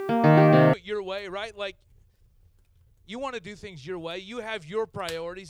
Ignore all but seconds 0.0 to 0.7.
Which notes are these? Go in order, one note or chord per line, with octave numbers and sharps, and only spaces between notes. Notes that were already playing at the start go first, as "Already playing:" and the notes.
Already playing: G4
A#3
D#3
G4
C3